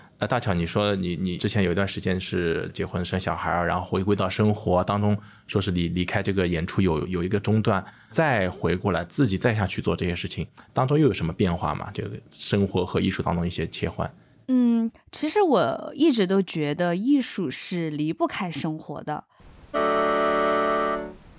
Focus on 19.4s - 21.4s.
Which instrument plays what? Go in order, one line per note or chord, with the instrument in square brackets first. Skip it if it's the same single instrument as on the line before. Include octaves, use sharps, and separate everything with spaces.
[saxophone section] F#3 A3 D4 [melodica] G4 D#5 E5